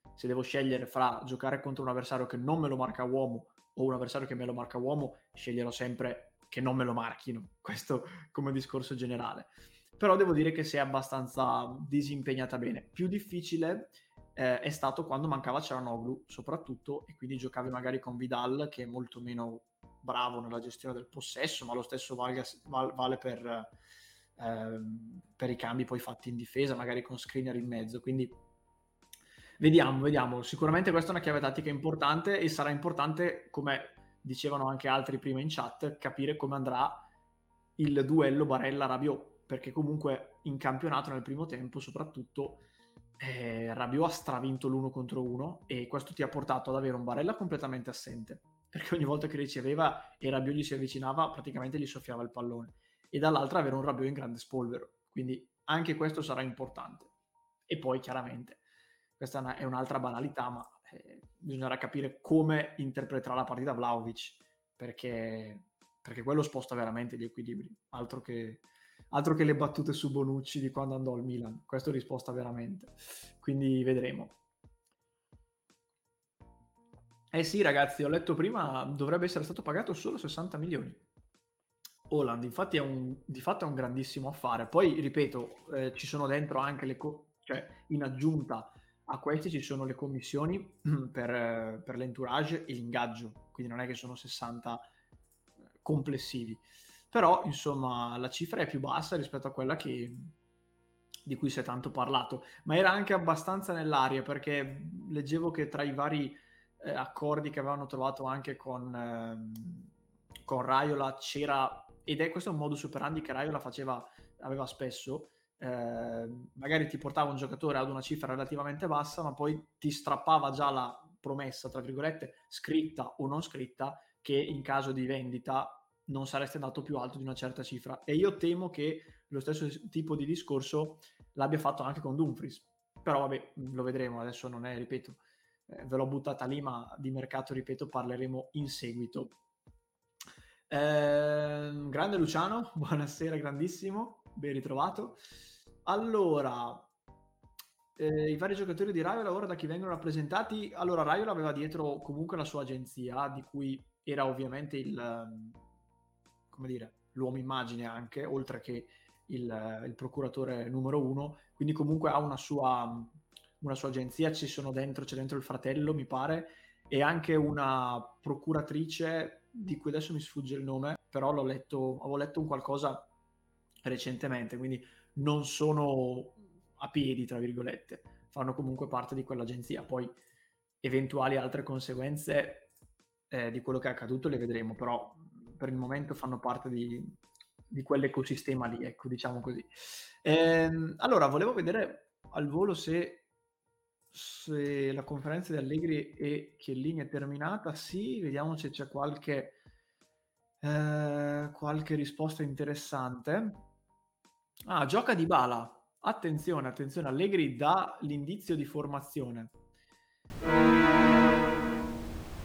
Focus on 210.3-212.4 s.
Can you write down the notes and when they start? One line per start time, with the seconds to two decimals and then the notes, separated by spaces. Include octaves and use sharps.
210.45 D#3 A#3 D#4 E4 B4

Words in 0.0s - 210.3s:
se devo scegliere fra giocare contro un avversario che non me lo marca uomo o un avversario che me lo marca uomo, sceglierò sempre che non me lo marchino. Questo come discorso generale. Però devo dire che si è abbastanza disimpegnata bene. Più difficile eh, è stato quando mancava Cialanoglu, soprattutto, e quindi giocavi magari con Vidal, che è molto meno bravo nella gestione del possesso, ma lo stesso valga, val, vale per, eh, per i cambi poi fatti in difesa, magari con screener in mezzo. Quindi Vediamo, vediamo. Sicuramente questa è una chiave tattica importante e sarà importante, come dicevano anche altri prima in chat, capire come andrà il duello Barella-Rabiot, perché comunque in campionato nel primo tempo soprattutto eh, Rabiot ha stravinto l'uno contro uno e questo ti ha portato ad avere un Barella completamente assente, perché ogni volta che riceveva e Rabiot gli si avvicinava praticamente gli soffiava il pallone, e dall'altra avere un Rabiot in grande spolvero, quindi anche questo sarà importante. E poi chiaramente questa è un'altra banalità, ma eh, bisognerà capire come interpreterà la partita Vlaovic, perché, perché quello sposta veramente gli equilibri, altro che, altro che le battute su Bonucci di quando andò al Milan, questo risposta veramente. Quindi vedremo. Eh sì, ragazzi, ho letto prima, dovrebbe essere stato pagato solo 60 milioni. Holland, infatti, è un, di fatto è un grandissimo affare. Poi, ripeto, eh, ci sono dentro anche le... Co- cioè, in aggiunta a questi ci sono le commissioni per, per l'entourage e l'ingaggio, quindi non è che sono 60 eh, complessivi. Però, insomma, la cifra è più bassa rispetto a quella che, di cui si è tanto parlato, ma era anche abbastanza nell'aria perché leggevo che tra i vari eh, accordi che avevano trovato anche con, eh, con Raiola c'era, ed è questo un modus operandi che Raiola faceva, aveva spesso, eh, magari ti portava un giocatore ad una cifra relativamente bassa, ma poi ti strappava già la promessa, tra virgolette, scritta o non scritta, che in caso di vendita non saresti andato più alto di una certa cifra. E io temo che lo stesso tipo di discorso l'abbia fatto anche con Dumfries. Però vabbè, lo vedremo, adesso non è, ripeto, eh, ve l'ho buttata lì, ma di mercato, ripeto, parleremo in seguito. Eh, grande Luciano, buonasera, grandissimo, ben ritrovato. Allora, eh, i vari giocatori di Raiola ora da chi vengono rappresentati? Allora, Raiola aveva dietro comunque la sua agenzia, di cui era ovviamente il, ehm, come dire, l'uomo immagine anche, oltre che il, il procuratore numero uno, quindi comunque ha una sua, una sua agenzia, ci sono dentro, c'è dentro il fratello, mi pare, e anche una procuratrice di cui adesso mi sfugge il nome, però l'ho letto, avevo letto un qualcosa recentemente, quindi non sono a piedi, tra virgolette, fanno comunque parte di quell'agenzia. Poi eventuali altre conseguenze eh, di quello che è accaduto le vedremo, però per il momento fanno parte di, di quell'ecosistema lì, ecco, diciamo così. Ehm, allora, volevo vedere al volo se, se, la conferenza di Allegri e Chiellini è terminata. Sì, vediamo se c'è qualche, eh, qualche risposta interessante. Ah, gioca di bala. Attenzione, attenzione, Allegri dà l'indizio di formazione.